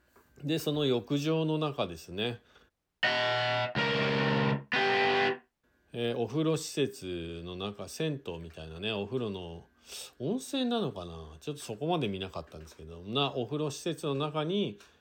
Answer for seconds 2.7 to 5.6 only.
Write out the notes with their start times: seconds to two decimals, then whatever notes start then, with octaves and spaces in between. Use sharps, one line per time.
3.04 D#5 F#5
3.76 C#2 A#4
4.73 B3 G4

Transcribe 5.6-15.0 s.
えー、お風呂施設の中銭湯みたいなねお風呂の温泉なのかな？ちょっとそこまで見なかったんですけど。なお風呂施設の中に、